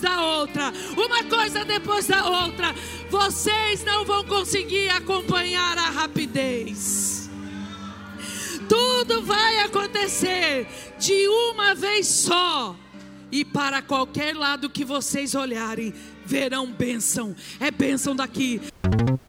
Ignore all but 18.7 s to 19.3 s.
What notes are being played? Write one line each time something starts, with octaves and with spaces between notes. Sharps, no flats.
F#2
A2
A#2
C3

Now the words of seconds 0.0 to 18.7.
da outra, uma coisa depois da outra. Vocês não vão conseguir acompanhar a rapidez. Tudo vai acontecer de uma vez só. E para qualquer lado que vocês olharem, verão bênção. É bênção daqui,